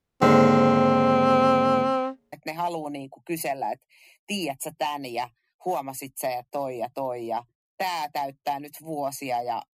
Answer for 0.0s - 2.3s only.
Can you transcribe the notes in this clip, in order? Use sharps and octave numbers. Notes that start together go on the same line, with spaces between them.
D#2 G#2 D3 C4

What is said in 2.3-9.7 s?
että ne haluaa niin kuin kysellä, että tiedätkö tän ja huomasit sä ja toi ja toi ja tämä täyttää nyt vuosia ja